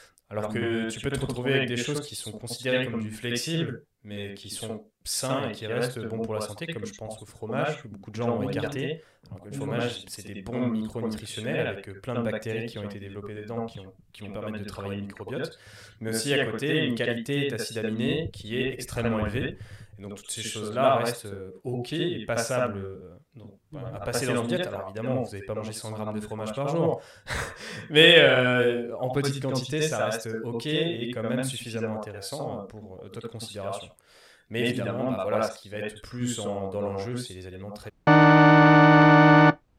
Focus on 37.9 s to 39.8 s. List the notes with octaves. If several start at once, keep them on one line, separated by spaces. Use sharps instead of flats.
D#3 D4 F#5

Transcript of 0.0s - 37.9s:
Alors que tu peux te retrouver avec des choses qui sont considérées comme du flexible, mais qui sont sains et qui restent bons pour la santé, comme je pense au fromage, que beaucoup de gens ont écarté. le fromage, c'est des bons micronutritionnels avec plein de bactéries qui ont été développées dedans, qui, ont, qui vont permettre de travailler le microbiote, mais aussi à côté une qualité d'acide aminé qui est extrêmement élevée. Et donc toutes ces choses-là restent euh, OK et passables euh, à passer dans une diète. Alors évidemment, vous n'avez pas mangé 100 grammes de fromage par jour, mais euh, en petite quantité, ça reste OK et quand même suffisamment intéressant pour d'autres considérations. Mais évidemment, bah, voilà, ce qui va être plus dans l'enjeu, c'est les aliments très